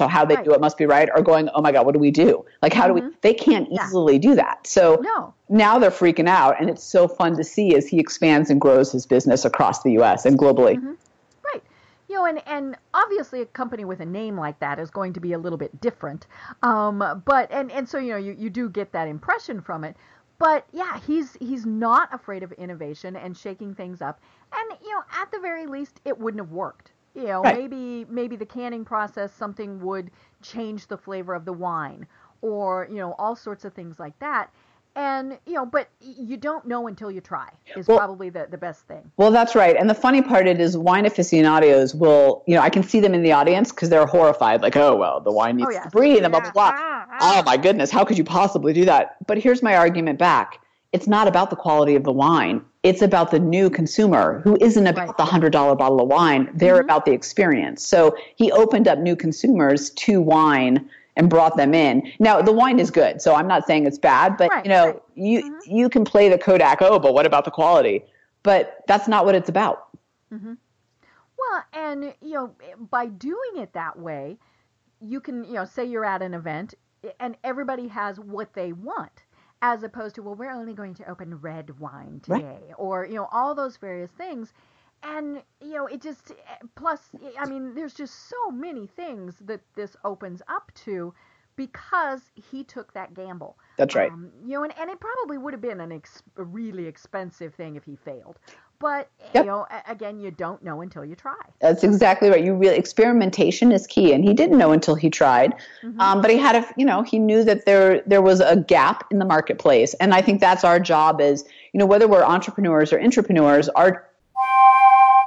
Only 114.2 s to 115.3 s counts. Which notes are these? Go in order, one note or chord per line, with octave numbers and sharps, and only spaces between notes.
G5 C6